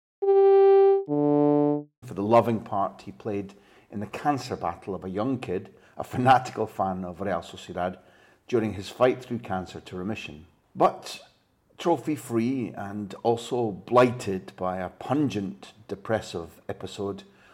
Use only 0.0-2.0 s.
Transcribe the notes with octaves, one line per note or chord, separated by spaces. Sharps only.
G4
D3